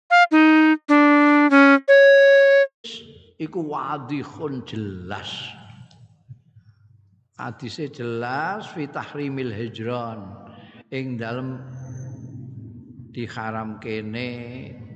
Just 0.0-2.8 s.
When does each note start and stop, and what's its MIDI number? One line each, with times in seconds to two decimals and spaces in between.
0.11 0.23 77
0.31 0.73 63
0.89 1.49 62
1.50 1.75 61
1.88 2.62 73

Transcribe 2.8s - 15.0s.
iku wadihun jelas. Hadise jelas fi tahrimil hijron. Ing dalem diharam kene